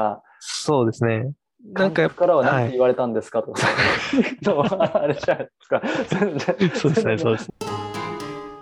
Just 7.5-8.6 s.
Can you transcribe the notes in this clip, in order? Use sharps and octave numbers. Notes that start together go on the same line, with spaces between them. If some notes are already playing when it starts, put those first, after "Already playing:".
A4
G#2 G#4
E3 G#3 C4 F4
D3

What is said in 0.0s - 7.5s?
はい、そうですね。なんかやっぱからは何て言われたんですかとか、はい、あれじゃないですか。そうですね、そうです。